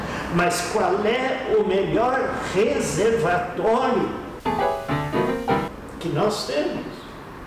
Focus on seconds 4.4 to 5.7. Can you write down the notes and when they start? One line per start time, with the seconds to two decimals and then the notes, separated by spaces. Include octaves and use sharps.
4.45 E2 A3 G#4 A5
4.59 G4 G#4 B4 C#5 E5 G#5
4.88 D2 D3
5.12 D#3 F3 F#3 A3 B3 D#4
5.27 A#3 C4
5.48 D2 E3 G3 A#4 G5